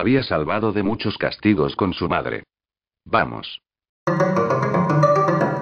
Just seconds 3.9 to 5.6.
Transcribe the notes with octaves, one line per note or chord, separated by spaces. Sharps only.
F3
F#3
A#2
C3
G#3
F2
D3
D5
G4
F3
C#2